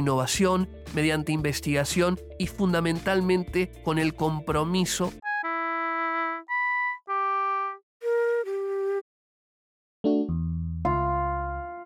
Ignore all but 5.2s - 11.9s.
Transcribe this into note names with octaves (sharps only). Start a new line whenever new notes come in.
G#5
E4
B5
G4
A#4
G4
A3 D4 F#4
E2
C#2 F4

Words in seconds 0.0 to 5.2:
innovación, mediante investigación y fundamentalmente con el compromiso